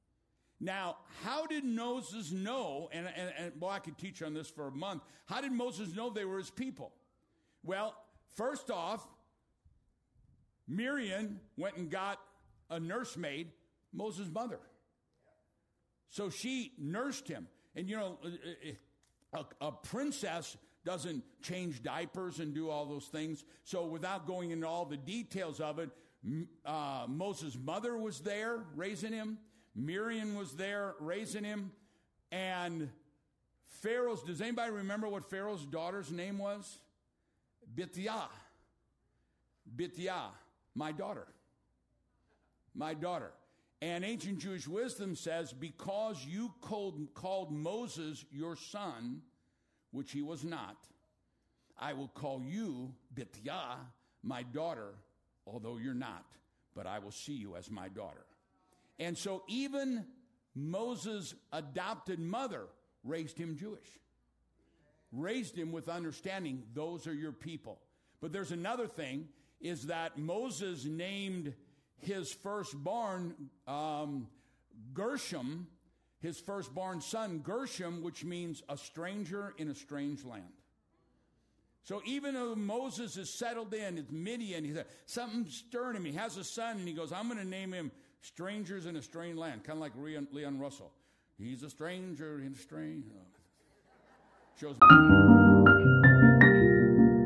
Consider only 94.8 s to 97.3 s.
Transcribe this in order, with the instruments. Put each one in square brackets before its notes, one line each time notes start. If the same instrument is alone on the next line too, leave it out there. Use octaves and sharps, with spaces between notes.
[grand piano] D#6
D#3 F6
G2
A#3
G3
G3 F6
C3
C3 A6
A#3
G3 A#6
A#2
A#2
A#3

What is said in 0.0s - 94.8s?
Now, how did Moses know? And, and, and well, I could teach on this for a month. How did Moses know they were his people? Well, First off, Miriam went and got a nursemaid, Moses' mother. So she nursed him. And you know, uh, uh, a, a, princess doesn't change diapers and do all those things. So without going into all the details of it, uh, Moses' mother was there raising him. Miriam was there raising him. And Pharaoh's, does anybody remember what Pharaoh's daughter's name was? Bitya. Bitya, my daughter. My daughter. And ancient Jewish wisdom says, because you called, called Moses your son, which he was not, I will call you Bitya, my daughter, although you're not, but I will see you as my daughter. And so even Moses' adopted mother raised him Jewish raised him with understanding those are your people. But there's another thing is that Moses named his firstborn um, Gershom, his firstborn son Gershom, which means a stranger in a strange land. So even though Moses is settled in, it's Midian, he said, something's stirring him. He has a son, and he goes, I'm going to name him Strangers in a Strange Land, kind of like Leon, Leon Russell. He's a stranger in a strange. Oh. Shows